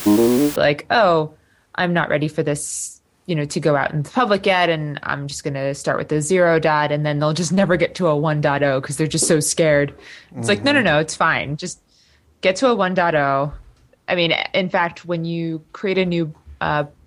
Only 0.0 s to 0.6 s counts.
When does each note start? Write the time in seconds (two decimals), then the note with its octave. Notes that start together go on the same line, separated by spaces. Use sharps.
0.06 G#2
0.17 A#2
0.28 B2
0.38 D3